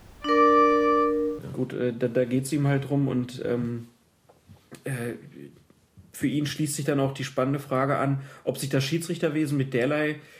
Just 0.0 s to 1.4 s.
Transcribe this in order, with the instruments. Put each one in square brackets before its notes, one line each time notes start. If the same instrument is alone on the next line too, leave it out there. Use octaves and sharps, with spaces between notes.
[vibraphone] D4 A#4 [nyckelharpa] D5 D6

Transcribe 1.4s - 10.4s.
Ja. Gut, äh, da, da geht es ihm halt drum und ähm, äh, für ihn schließt sich dann auch die spannende Frage an, ob sich das Schiedsrichterwesen mit derlei